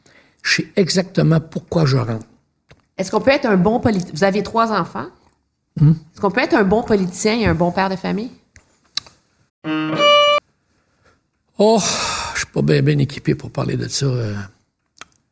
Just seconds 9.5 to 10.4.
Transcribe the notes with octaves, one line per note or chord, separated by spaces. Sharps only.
D#3
D5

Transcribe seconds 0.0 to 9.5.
je sais exactement pourquoi je rentre. Est-ce qu'on peut être un bon politicien? Vous avez trois enfants? Est-ce qu'on peut être un bon politicien et un bon père de famille?